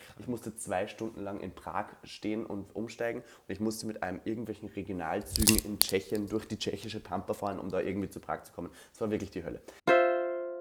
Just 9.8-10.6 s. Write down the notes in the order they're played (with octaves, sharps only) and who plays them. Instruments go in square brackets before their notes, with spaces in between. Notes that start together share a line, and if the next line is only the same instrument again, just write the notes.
[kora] F4 C5 E5